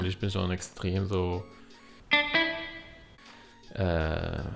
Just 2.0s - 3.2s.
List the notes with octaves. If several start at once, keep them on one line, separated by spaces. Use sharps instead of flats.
D4
E4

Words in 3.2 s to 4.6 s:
äh,